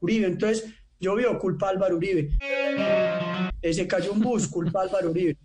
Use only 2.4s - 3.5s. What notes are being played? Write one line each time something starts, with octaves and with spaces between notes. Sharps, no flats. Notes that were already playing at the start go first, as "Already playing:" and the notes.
Already playing: C#4
C5
D5
G3 D#5
F3
F#3
F3
F3
F#3